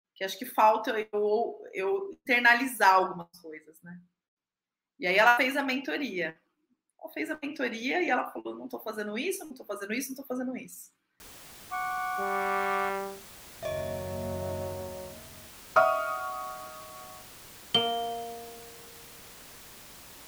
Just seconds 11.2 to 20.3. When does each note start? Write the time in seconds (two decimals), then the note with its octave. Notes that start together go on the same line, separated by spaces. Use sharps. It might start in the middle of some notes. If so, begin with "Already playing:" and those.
11.72 F#5 C#6 D6
12.20 G3
13.63 F#1 D#2 F#3 D#5 E5
15.76 D#5 E5 F#5 C#6 D#6 F6
17.75 A#3 G7